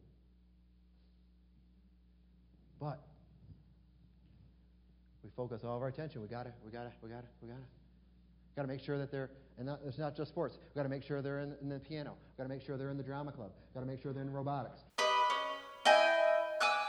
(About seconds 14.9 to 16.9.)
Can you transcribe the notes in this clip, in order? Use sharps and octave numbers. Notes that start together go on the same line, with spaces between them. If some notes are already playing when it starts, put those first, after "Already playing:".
G4 B4 D#5
C#4
E4 D#5 G5 G#5
G#5 D6 E6 F#6